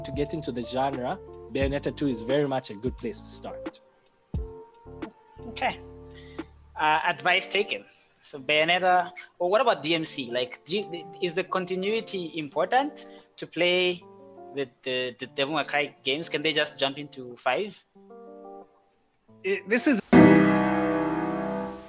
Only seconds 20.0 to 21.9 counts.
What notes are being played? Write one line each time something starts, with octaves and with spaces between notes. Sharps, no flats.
C2 E3 D#4 B6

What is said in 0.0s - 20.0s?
to get into the genre, Bayonetta 2 is very much a good place to start. Okay. Uh, advice taken. So Bayonetta. Well, what about DMC? Like, you, is the continuity important to play the, the the Devil May Cry games? Can they just jump into five? It- this is